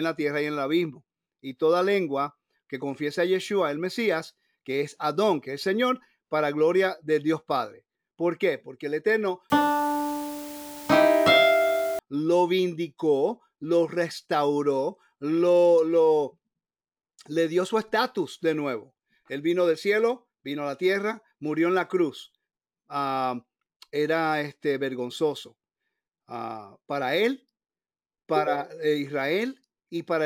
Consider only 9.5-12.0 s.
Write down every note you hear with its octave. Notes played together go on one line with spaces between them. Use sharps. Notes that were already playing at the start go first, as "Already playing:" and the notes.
D4
D#4 E4 G4
E5 F5